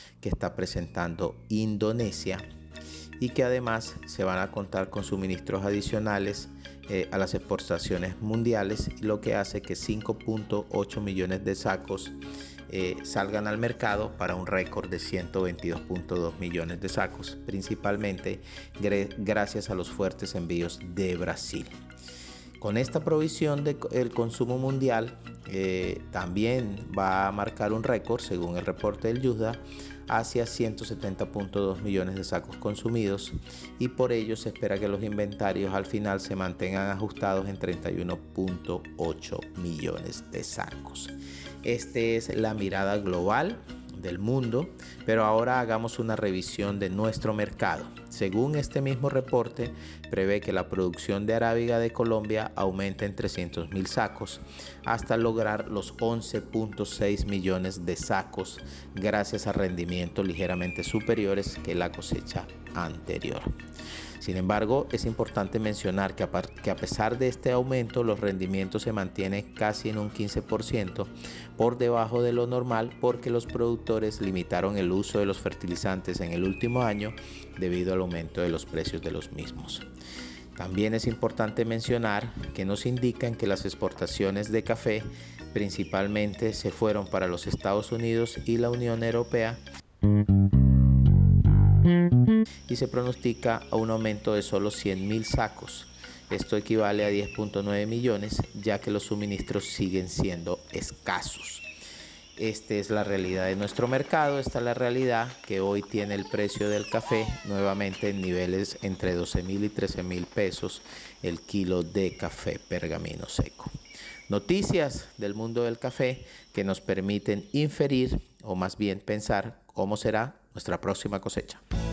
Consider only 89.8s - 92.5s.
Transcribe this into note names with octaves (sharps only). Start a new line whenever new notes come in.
G#2
G2
C2
F#1
G1
F3
B2
A3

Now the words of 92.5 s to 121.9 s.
y se pronostica un aumento de solo 100.000 sacos esto equivale a 10.9 millones ya que los suministros siguen siendo escasos. Esta es la realidad de nuestro mercado, esta es la realidad que hoy tiene el precio del café nuevamente en niveles entre 12 mil y 13 mil pesos el kilo de café pergamino seco. Noticias del mundo del café que nos permiten inferir o más bien pensar cómo será nuestra próxima cosecha